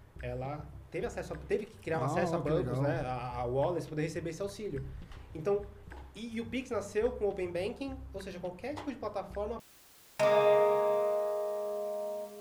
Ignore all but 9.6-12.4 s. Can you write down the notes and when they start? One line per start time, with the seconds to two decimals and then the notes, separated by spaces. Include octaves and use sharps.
10.19 G#3 A#3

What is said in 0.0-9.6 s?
ela teve acesso, a, teve que criar um Ah, acesso a bancos, legal. né, a, a wallets poder receber esse auxílio. Então, e, e o Pix nasceu com o Open Banking, ou seja, qualquer tipo de plataforma